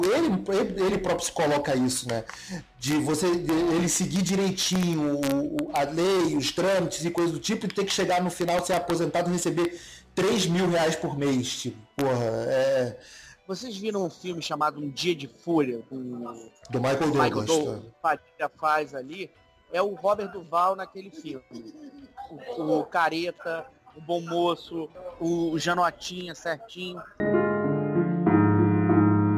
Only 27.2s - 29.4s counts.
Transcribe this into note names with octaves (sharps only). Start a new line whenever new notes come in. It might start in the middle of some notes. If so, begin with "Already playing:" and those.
Already playing: D3 G#3 F4 A#6
F4
D3
F3
G#2
F3
G#2